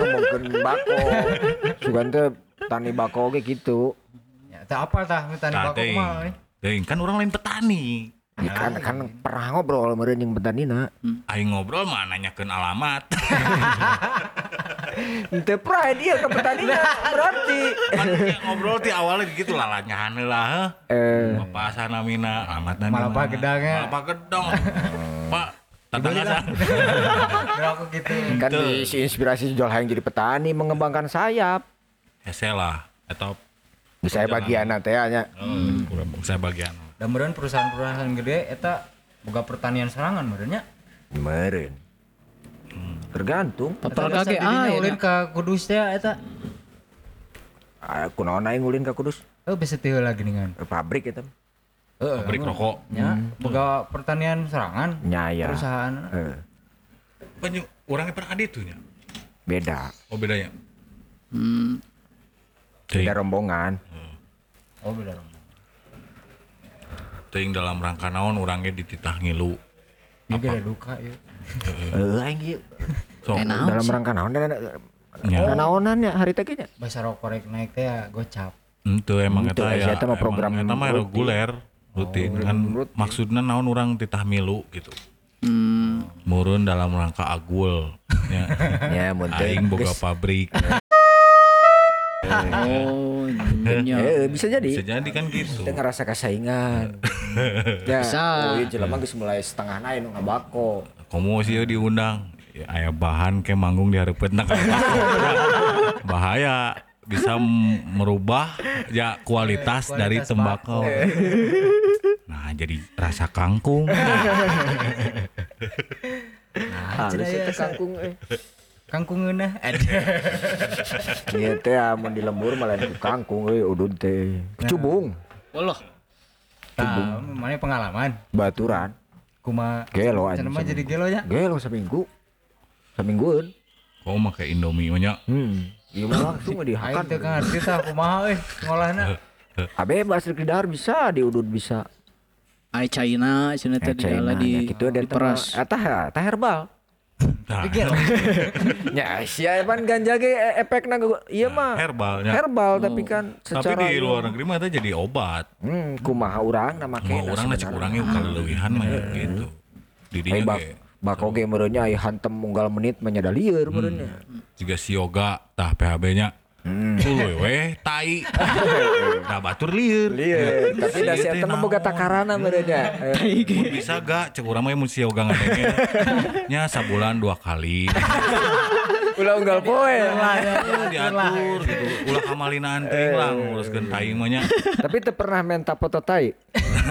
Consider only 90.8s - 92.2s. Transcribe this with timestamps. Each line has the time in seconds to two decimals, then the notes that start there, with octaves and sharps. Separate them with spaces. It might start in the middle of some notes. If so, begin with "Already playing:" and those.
90.92 D#5
91.63 E5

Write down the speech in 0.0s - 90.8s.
ngomongkeun bako. Sugan teh tani bako ge gitu. ya teh apa tah tani teuing. mah eh. Kan orang lain petani. Ya kan kan pernah ngobrol meureun jeung petanina. Aing ngobrol mah nanyakeun alamat. Teu pride ieu ka petanina berarti. kan ya ngobrol ti awalnya gitu lah nyahan lah. Eh, Bapak sana mina alamat dan Malah Pak Gedang ya. Malah Pak Gedang. Pak, sana. Udah aku gitu kan diisi inspirasi jual hayang jadi petani mengembangkan sayap. Hese lah atau Di saya bagian teh nya. oh, saya bagian. Dan meureun perusahaan-perusahaan gede eta boga pertanian serangan meureun nya Meureun. Tergantung. paperka ge ah aya ulin ka Kudus teh eta Ah, kunaon aing ulin ka Kudus? oh bisa teu lagi dengan Eh, Pabrik eta. Heeh. Pabrik rokok. nya boga pertanian serangan Nya ya. perusahaan Eh, Banyak orangnya pernah ada itu nya. beda. Oh bedanya. Hmm. Beda rombongan. oh beda dong Teuing dalam rangka naon orangnya dititah ngilu. beda duka ya aing ieu. So, dalam rangka naon dan Ya. naonan ya hari teh nya. bahasa rokok korek naik teh ya gocap Itu emang Itu, eta ya. eta mah program eta mah rutin. reguler, rutin kan maksudnya naon orang titah milu gitu. Hmm. Murun dalam rangka agul ya. Ya aing boga pabrik